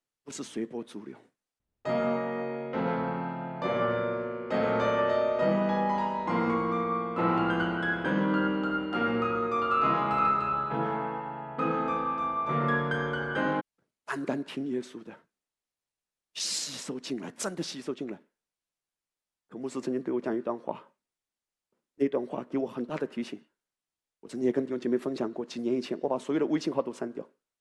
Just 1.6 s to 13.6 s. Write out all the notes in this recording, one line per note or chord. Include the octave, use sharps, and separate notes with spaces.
C#3 F#3 A#3 D#5
C#3 F3 A3 C4
A#2 F#3 B3 D5
A#2 F#3 A3 C4 D#5
D5
D#5
E3 G3 B3 D#5
G#5
B5
A#5
A2 F3 A#3 C6
C#6
D6
A2 F3 G#3 B3 E6
F6
G6
F#6
G#6
D#3 G3 C4 G6
F6
F6
A#2 F#3 A#3 F6
D#6
D6
F6
E6
C#3 E3 G#3 D#6
E6
D#6
E6
E6
C#3 E3 A3
E3 A3 C4 D#6
D6
D6
D3 F#3 A#3 D6
G#6
G6
F#6
D#3 G#3 C4 G6